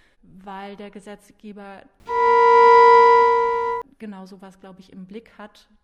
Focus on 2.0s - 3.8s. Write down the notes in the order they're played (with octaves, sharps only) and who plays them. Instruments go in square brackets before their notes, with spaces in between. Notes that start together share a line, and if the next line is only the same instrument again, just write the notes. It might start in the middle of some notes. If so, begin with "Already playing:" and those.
[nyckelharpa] A#4 B5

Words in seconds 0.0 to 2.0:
weil der Gesetzgeber